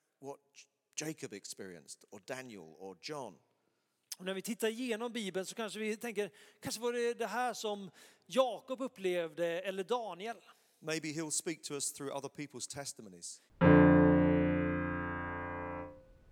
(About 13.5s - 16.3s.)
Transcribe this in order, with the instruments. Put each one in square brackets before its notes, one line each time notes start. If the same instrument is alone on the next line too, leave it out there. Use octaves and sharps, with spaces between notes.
[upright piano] F2 D3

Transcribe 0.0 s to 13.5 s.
what Jacob experienced, or Daniel, or John. Och när vi tittar igenom Bibeln så kanske vi tänker, kanske var det det här som Jakob upplevde eller Daniel. Maybe he'll speak to us through other people's testimonies.